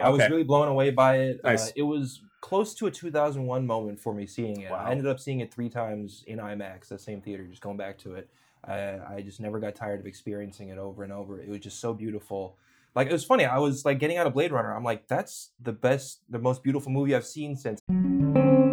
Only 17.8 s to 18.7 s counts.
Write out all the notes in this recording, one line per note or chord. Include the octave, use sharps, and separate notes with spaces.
F#3
C#4
D3
C4 C#4